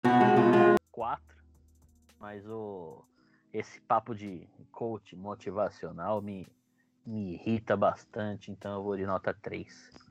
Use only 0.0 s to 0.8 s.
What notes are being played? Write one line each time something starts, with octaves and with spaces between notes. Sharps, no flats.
B2 F#4
G#3 F#4
B2 F4
G#3 F4